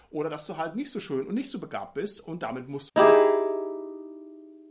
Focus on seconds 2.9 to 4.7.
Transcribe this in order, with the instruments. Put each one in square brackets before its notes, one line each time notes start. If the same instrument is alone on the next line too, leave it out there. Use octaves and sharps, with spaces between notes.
[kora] D#4 E4 G4 G#4